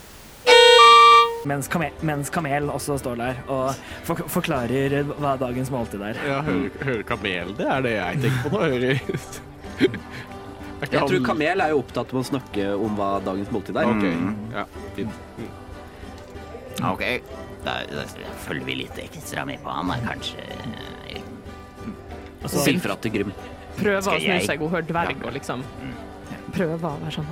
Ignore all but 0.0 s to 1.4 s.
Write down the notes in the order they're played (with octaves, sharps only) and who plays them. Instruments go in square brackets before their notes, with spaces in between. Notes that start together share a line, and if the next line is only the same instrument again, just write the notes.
[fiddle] A#4 [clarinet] B4
[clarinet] D6